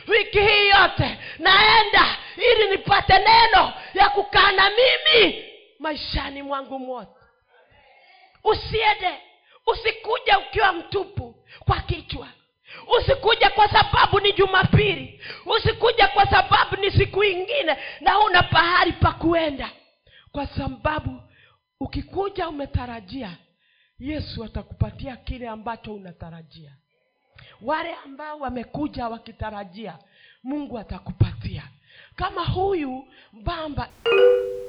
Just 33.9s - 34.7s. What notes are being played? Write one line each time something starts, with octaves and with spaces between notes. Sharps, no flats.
A#4
G4
B4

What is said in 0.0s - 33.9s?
wiki hii yote. Naenda ili nipate neno ya kukaa na mimi maishani mwangu mwote usiende. Usikuje ukiwa mtupu kwa kichwa. Usikuja kwa sababu ni jumapili. Usikuja kwa sababu ni siku ingine na una pahali pa kuenda. Kwa sababu ukikuja umetarajia yesu atakupatia kile ambacho unatarajia. Wale ambao wamekuja wakitarajia mungu atakupatia. Kama huyu mbamba